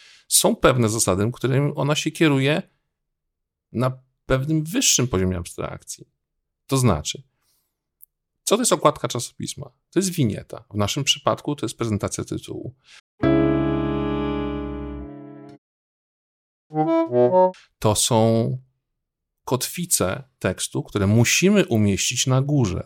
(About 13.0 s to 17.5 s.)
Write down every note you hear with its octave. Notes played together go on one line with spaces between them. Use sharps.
C2 C#3 G#3 D4 E4
D#3
E4
B2
F#3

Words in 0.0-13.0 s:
są pewne zasady, którymi ona się kieruje na pewnym wyższym poziomie abstrakcji. To znaczy, co to jest okładka czasopisma? To jest winieta. W naszym przypadku to jest prezentacja tytułu.